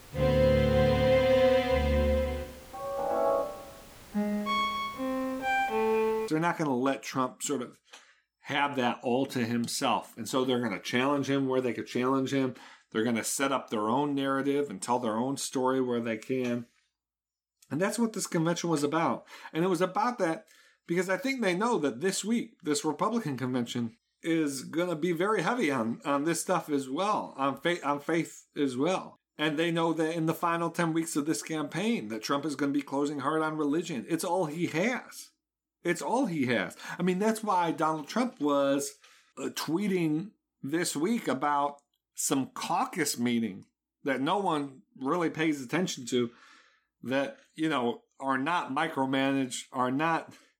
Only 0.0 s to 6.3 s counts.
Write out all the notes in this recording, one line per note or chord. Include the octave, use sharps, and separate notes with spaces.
D2 A2 B3 C4 C5
D2
C#5 G5
G4
E3 A#3 D4
C#4 E4 A4 C#5
G#3
G#3
C#6
C4
G5
A3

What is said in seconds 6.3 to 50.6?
They're not going to let Trump sort of have that all to himself. And so they're going to challenge him where they could challenge him. They're going to set up their own narrative and tell their own story where they can. And that's what this convention was about. And it was about that because I think they know that this week, this Republican convention is going to be very heavy on, on this stuff as well, on faith, on faith as well. And they know that in the final 10 weeks of this campaign, that Trump is going to be closing hard on religion. It's all he has. It's all he has. I mean, that's why Donald Trump was uh, tweeting this week about some caucus meeting that no one really pays attention to that, you know, are not micromanaged, are not